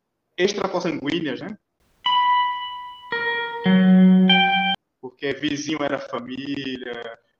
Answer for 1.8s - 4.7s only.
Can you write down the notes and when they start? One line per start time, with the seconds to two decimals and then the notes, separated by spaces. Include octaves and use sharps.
2.06 B5
3.12 A#4
3.66 F#3
4.29 G5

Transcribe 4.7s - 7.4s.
Porque vizinho era família,